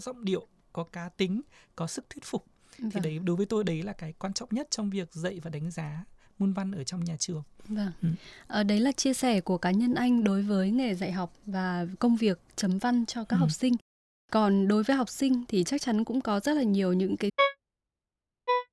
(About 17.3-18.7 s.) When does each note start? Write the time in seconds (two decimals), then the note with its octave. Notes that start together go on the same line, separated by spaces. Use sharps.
17.39 C#5
18.48 B4